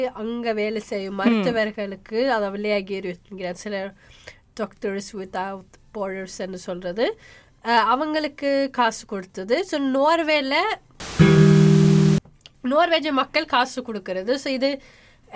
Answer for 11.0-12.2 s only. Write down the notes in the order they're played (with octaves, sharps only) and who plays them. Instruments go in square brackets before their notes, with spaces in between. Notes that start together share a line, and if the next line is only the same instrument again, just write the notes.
[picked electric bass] D#3 E3 G3